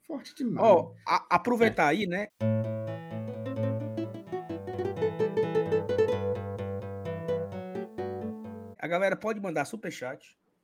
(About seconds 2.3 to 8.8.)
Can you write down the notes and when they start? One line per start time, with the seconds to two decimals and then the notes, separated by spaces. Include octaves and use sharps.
2.40 A2
2.64 A2
2.87 E3
3.11 A2
3.28 B3
3.33 A2
3.46 C4
3.56 A2
3.63 C4
3.80 A2 D4
3.97 E4
4.03 G3
4.14 E4
4.27 E3
4.32 F#4
4.49 G2 E4
4.67 F#4
4.73 G2
4.78 F#4
4.85 G4
4.96 E3
5.02 A4
5.19 G3 A4
5.37 A4
5.43 E3
5.55 A4
5.66 G2
5.72 A4
5.89 G2 B4
5.98 A4
6.08 G2 B4
6.35 G2
6.58 G2
6.82 G2
7.05 E3
7.28 G2 B4
7.52 F#3
7.75 A3 G4
7.98 G2 F#4
8.21 A3
8.44 G2